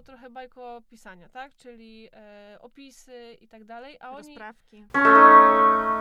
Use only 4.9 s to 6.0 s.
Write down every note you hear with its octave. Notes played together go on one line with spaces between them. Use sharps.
C#4
A3
D#4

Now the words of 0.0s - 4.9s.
trochę bajkopisania, tak? Czyli e, opisy i tak dalej. A oni... Rozprawki.